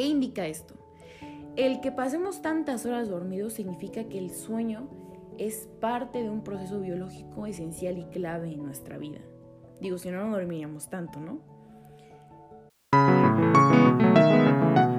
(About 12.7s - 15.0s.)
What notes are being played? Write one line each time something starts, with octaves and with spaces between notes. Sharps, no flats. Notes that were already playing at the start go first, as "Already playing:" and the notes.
C#3 B5
F#3 B3
A2
E3 A3
C#3 C#6
E3 G#3 B3
B2
F#3 A3
D#3 E5
G#3 B3
C#3
E3 A3
B2 F#5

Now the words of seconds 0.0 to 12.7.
indica esto? El que pasemos tantas horas dormidos significa que el sueño es parte de un proceso biológico esencial y clave en nuestra vida. Digo, si no, no dormiríamos tanto, ¿no?